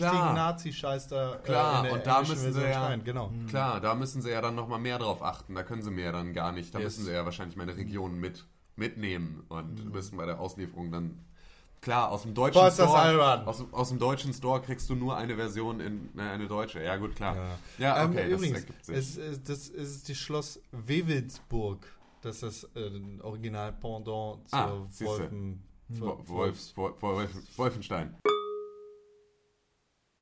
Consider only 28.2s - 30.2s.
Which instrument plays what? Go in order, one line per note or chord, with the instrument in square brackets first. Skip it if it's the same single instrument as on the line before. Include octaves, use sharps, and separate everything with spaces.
[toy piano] G#4 D#6